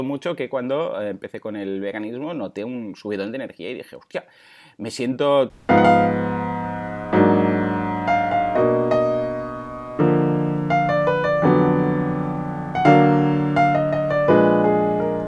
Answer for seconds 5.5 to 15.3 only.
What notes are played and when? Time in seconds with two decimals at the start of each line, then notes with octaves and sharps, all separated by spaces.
5.69 G#2 F3 B3 F5
5.78 F#5
5.84 F5
7.13 G#2 F#3 A#3 D4
8.08 F5
8.31 F5
8.55 B2 A#3 D4 D#5
8.91 D#5
9.99 D3 F3 A#3
10.70 F5
10.89 D5
11.07 B4
11.24 D5
11.42 F2 D3 F#3 B3 D4
12.75 F#5
12.85 D3 F#3 A#3 D4 F5
13.56 F5
13.75 D#5
13.92 D#5
14.10 D5
14.28 A#2 F3 G#3 D4 B4
14.64 G#4
15.00 A#4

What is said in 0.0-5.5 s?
mucho que cuando eh, empecé con el veganismo noté un subidón de energía y dije, hostia, me siento,